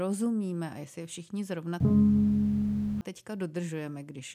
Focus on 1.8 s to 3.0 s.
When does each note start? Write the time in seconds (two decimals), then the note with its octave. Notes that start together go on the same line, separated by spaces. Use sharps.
1.81 F#2 C#3 G#3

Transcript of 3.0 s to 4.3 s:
teďka dodržujeme, když